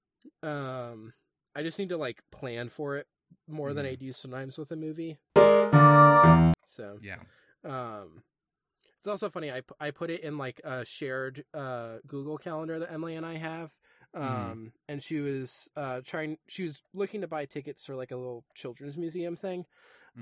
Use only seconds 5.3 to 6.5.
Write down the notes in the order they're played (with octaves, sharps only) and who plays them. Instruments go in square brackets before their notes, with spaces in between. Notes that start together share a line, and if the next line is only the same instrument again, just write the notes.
[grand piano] G#3 A#4 D5
[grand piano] D3 [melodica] A#3 A#4 D5
[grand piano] E2